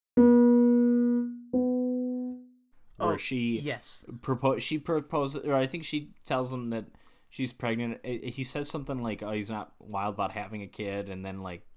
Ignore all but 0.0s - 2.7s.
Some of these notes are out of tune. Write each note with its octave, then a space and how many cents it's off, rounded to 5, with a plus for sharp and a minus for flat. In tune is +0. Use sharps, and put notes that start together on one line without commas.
B3 -40
B3 +25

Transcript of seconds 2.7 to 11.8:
where Oh, she yes. propose she proposes, or I think she tells him that she's pregnant. He says something like, "Oh, he's not wild about having a kid," and then like